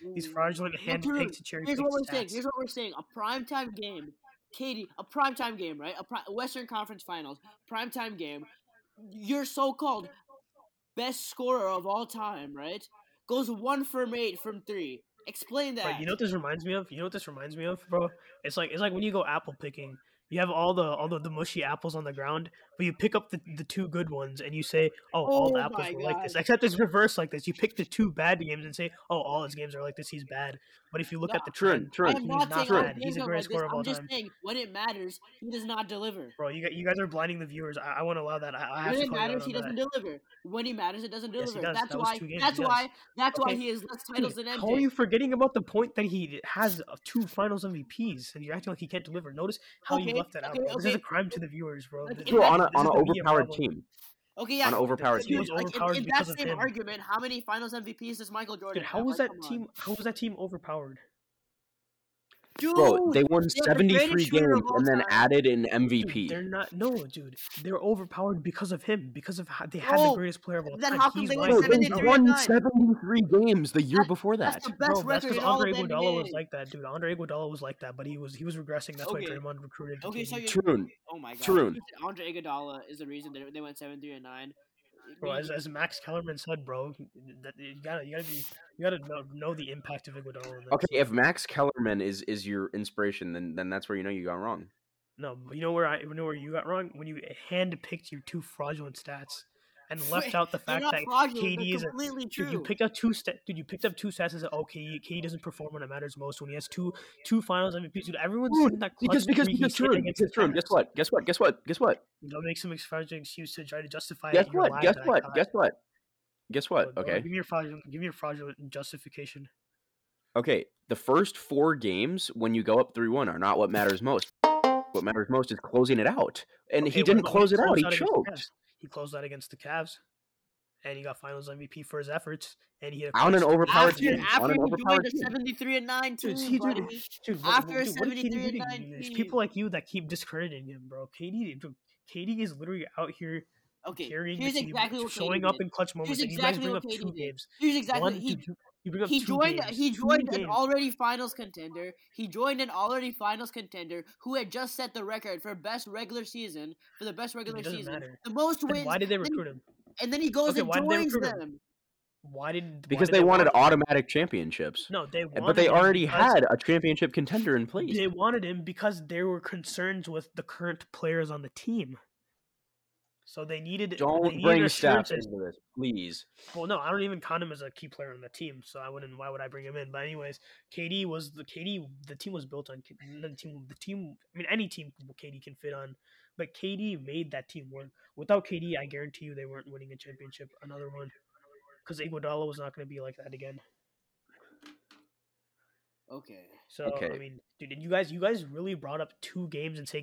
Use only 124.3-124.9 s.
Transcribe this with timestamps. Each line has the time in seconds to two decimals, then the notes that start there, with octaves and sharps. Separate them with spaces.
124.44 D#4
124.64 C4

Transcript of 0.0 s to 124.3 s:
These fraudulent hand Dude, takes to cherry Here's what we're saying. Here's what we're saying. A primetime game, KD. A primetime game, right? A pri- Western Conference Finals primetime game. Your so-called best scorer of all time, right? Goes one from eight from three. Explain that. Right, you know what this reminds me of? You know what this reminds me of, bro? It's like it's like when you go apple picking. You have all the all the, the mushy apples on the ground, but you pick up the, the two good ones and you say, "Oh, all oh the Oh apples my were like this." Except it's reverse like this. You pick the two bad games and say, "Oh, all his games are like this. He's bad." But if you look No, at the trend, true. He's not not bad. He's a great like scorer of all I'm just time. saying when it matters, he does not deliver. Bro, you you guys are blinding the viewers. I, I want to allow that. I, I have When to it call you out matters, he that. doesn't deliver. When he matters, it doesn't Yes, deliver. does. That's That why. That's why. That's why Okay. he has less titles Dude, than MJ. how are you forgetting about the point that he has two Finals MVPs and you're acting like he can't deliver? Notice how you left that out. okay. This is a crime to the viewers, bro. Like, This- in on a on an overpowered team. Okay, yeah. on an overpowered team. was Like, in, overpowered in because that same argument, how many Finals MVPs does Michael Jordan Dude, how have? was Like, that come on. team? How was that team overpowered? Dude, Bro, they won the 73 greatest games and then time. added an Dude, MVP. they're not. No, dude, they're overpowered because of him. Because of how they had the greatest player of all then time. how come He's they won 73 won 73 games the year That- before that. That's the Bro, best that's record because in all of Andre the Iguodala was like that, dude. Andre Iguodala was like that, but he was he was regressing. That's why Okay. Draymond recruited. Okay, so KD. you're. Tarun, Oh my god. Tarun. You said Andre Iguodala is the reason that they went seven three and nine. Bro, as, as Max Kellerman said, bro, that you gotta you gotta be you gotta know, know the impact of Iguodala. Okay, if Max Kellerman is is your inspiration, then then that's where you know you got wrong. No, you know where I you know where you got wrong when you hand picked your two fraudulent stats and left out the fact that fraudulent. KD is a completely Dude, true. you picked up two sta- dude. You picked up two stats and said, "Okay, KD doesn't perform when it matters most." When he has two two Finals MVPs, dude, everyone's Dude, that Because because because True, because True. Guess what? Guess what? Guess what? Guess what? Don't make some fraudulent excuse to try to justify Guess what? Guess what? Guess what? Guess what? Okay. give me your fraudulent. Give me your fraudulent justification. Okay. The first four games when you go up three one are not what matters most.